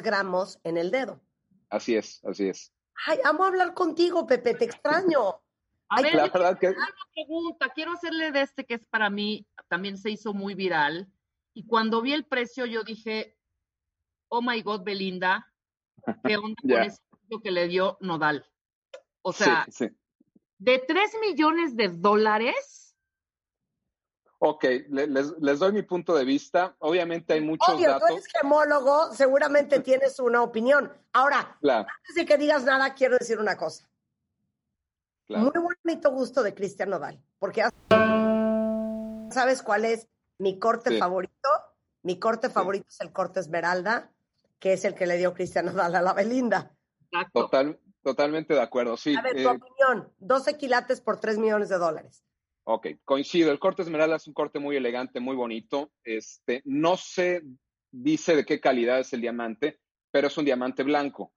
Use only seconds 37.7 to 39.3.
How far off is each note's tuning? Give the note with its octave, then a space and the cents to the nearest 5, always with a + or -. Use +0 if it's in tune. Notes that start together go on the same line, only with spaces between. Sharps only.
A3 +0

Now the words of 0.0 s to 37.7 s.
gramos en el dedo. Así es, así es. Ay, amo hablar contigo, Pepe, te extraño. A ver, La verdad que una pregunta. Quiero hacerle de este que es para mí, también se hizo muy viral. Y cuando vi el precio, yo dije, oh my God, Belinda, ¿qué onda con ese precio que le dio Nodal? O sea, sí, sí. de 3 millones de dólares, Ok, le- les, les doy mi punto de vista. Obviamente hay muchos Obvio, tú datos. eres gemólogo, seguramente tienes una opinión. Ahora, Claro, antes de que digas nada, quiero decir una cosa. claro. Muy bonito gusto de Cristian Nodal, porque ya